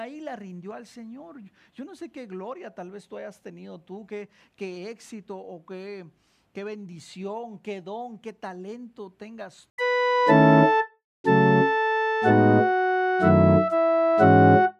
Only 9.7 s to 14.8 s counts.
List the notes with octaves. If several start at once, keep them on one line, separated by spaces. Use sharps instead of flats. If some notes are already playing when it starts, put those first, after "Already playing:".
B4 B5
D#3 A3 C#4 E4 A4 A5
C#3 F#3 A3 A4 A5
A2 G#3 B3 D#4 F#4 F#5
F#2 D#3 F#3 A3 E4 E5
E4 E5
G#2 E3 G#3 C#4 F#4 F#5